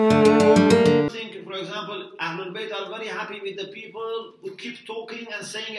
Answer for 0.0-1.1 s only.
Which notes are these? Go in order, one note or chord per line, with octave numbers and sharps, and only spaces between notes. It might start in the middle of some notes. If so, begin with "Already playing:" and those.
Already playing: A3
D3
D3
D4
G3
A#3
D3